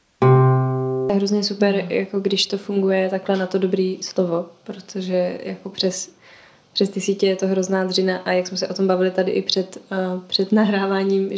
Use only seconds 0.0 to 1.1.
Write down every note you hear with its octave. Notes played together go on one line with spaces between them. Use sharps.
C3